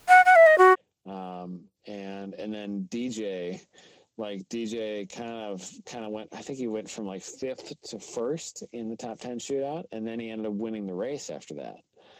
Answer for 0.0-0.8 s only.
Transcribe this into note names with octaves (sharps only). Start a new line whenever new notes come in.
F#5
F#5
E5
D#5
F#4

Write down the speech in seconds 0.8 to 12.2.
Um, and and then DJ, like DJ, kind of kind of went. I think he went from like fifth to first in the top ten shootout, and then he ended up winning the race after that